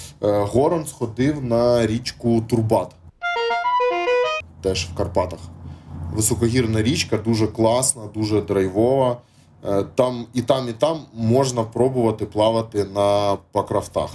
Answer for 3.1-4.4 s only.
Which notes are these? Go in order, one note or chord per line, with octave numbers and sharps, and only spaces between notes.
F5
A#4
F5
B5
B4
F4
B4
D#5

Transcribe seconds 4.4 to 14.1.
теж в Карпатах. Високогірна річка, дуже класна, дуже драйвова. Е, там і там, і там можна пробувати плавати на покрафтах.